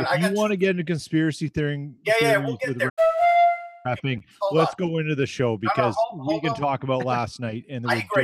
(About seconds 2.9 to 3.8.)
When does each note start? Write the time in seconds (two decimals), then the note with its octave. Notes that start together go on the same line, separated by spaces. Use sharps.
2.98 E5
3.19 F5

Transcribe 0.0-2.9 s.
If got you want to get into conspiracy theory, Yeah, yeah, we'll get with there.